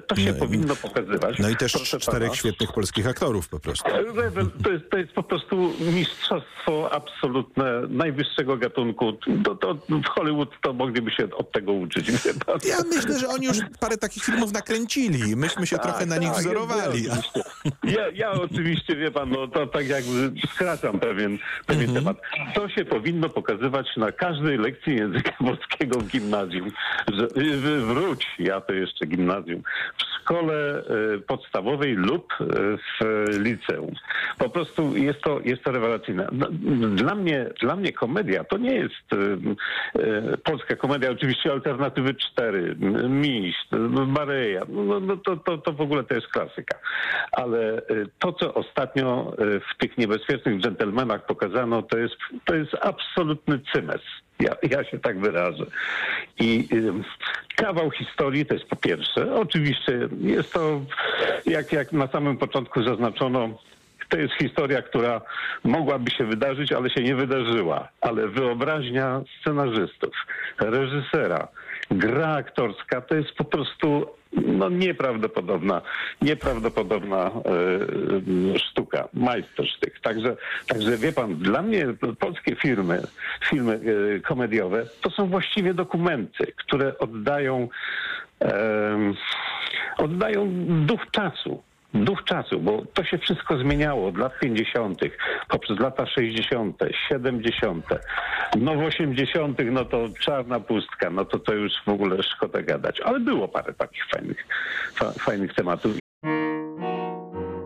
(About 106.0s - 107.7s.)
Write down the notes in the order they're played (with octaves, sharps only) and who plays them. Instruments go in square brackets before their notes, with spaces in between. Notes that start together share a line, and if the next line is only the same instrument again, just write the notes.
[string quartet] D#3 A#3 D#4
F3 A#3 D#4 F#4
F2 D#3 F#3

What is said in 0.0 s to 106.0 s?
To się no, powinno pokazywać. No i też czterech pana. świetnych polskich aktorów po prostu. To jest, to jest po prostu mistrzostwo absolutne najwyższego gatunku. To, to w Hollywood to mogliby się od tego uczyć. Ja myślę, że oni już parę takich filmów nakręcili. Myśmy się tak, trochę na nich tak, wzorowali. Ja, ja, ja, oczywiście, wie pan, no to tak jakby skracam pewien, pewien mhm. temat. To się powinno pokazywać na każdej lekcji języka polskiego w gimnazjum. Wróć, ja to jeszcze gimnazjum, w szkole e, podstawowej lub e, w liceum. Po prostu jest to, jest to rewelacyjne. No, dla mnie, dla mnie komedia to nie jest e, polska komedia, oczywiście alternatywy 4, Miś, Maryja, no, no to, to, to w ogóle to jest klasyka. Ale to, co ostatnio w tych niebezpiecznych dżentelmenach pokazano, to jest, to jest absolutny cymes. Ja, ja się tak wyrażę. I y, kawał historii to jest po pierwsze. Oczywiście jest to, jak, jak na samym początku zaznaczono, to jest historia, która mogłaby się wydarzyć, ale się nie wydarzyła. Ale wyobraźnia scenarzystów, reżysera, gra aktorska to jest po prostu no nieprawdopodobna, nieprawdopodobna e, sztuka, majstersztyk. Także, także wie pan, dla mnie polskie firmy, filmy e, komediowe to są właściwie dokumenty, które oddają e, oddają duch czasu duch czasu, bo to się wszystko zmieniało od lat 50., poprzez lata 60., 70., no w 80., no to czarna pustka, no to to już w ogóle szkoda gadać. Ale było parę takich fajnych, fa, fajnych tematów.